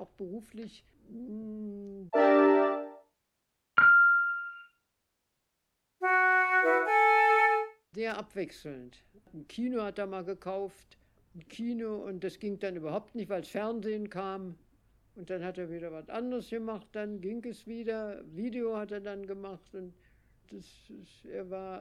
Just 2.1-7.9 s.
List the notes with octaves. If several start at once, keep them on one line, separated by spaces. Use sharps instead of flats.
D4 G4 A#4 D5 E5 A5
F6
F#4
E4 F#4 B4
A4 G#5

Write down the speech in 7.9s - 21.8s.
sehr abwechselnd. Ein Kino hat er mal gekauft, ein Kino, und das ging dann überhaupt nicht, weil das Fernsehen kam. Und dann hat er wieder was anderes gemacht, dann ging es wieder. Video hat er dann gemacht und das, das, er war